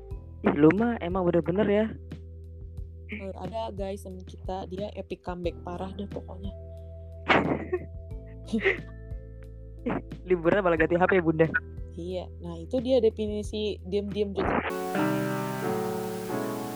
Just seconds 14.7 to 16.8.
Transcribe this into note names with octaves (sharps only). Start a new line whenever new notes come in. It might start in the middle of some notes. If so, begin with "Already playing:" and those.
Already playing: F#3 A3 C#4 F#4
C3 D#3 G3
A2 F#3 A3
B2 G#3 C#4 E4 A4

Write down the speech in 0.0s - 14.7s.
Ih lu mah emang bener-bener ya Eh, ada guys sama kita dia epic comeback parah deh pokoknya. Liburan malah ganti HP bunda. Iya nah itu dia definisi diam-diam juta